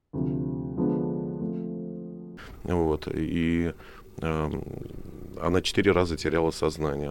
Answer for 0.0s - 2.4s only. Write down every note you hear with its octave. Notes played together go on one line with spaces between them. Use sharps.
D2 C3 F3
D3 F3 G#3 B3 D4
F3 A3 C4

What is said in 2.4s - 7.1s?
Вот. И э, она четыре раза теряла сознание.